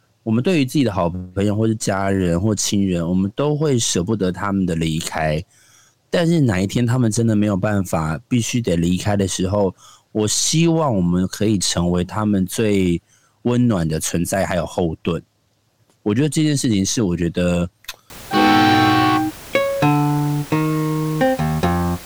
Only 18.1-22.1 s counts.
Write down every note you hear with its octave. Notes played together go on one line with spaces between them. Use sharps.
G#2 B2 D#4 F#4 A4 G5
C#5
D3
D#3
C4
D#2
F2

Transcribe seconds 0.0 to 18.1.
我们对于自己的好朋友，或是家人或亲人，我们都会舍不得他们的离开。但是哪一天他们真的没有办法，必须得离开的时候，我希望我们可以成为他们最温暖的存在，还有后盾。我觉得这件事情是我觉得